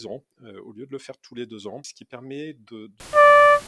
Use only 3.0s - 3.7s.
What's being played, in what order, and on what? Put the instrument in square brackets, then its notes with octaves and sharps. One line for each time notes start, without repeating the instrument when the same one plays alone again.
[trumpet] D5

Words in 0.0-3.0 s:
ans, euh, au lieu de le faire tous les deux ans, ce qui permet de,